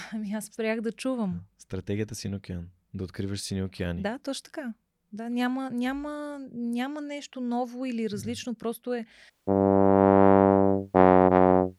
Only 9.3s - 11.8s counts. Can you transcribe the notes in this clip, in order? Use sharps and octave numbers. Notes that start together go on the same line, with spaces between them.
G2
F#2
F#2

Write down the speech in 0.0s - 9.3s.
ами аз спрях да чувам. Стратегията си на океан. Да откриваш сини океани. Да, точно така. Да, няма, няма, няма нещо ново или различно, mm-hmm. просто е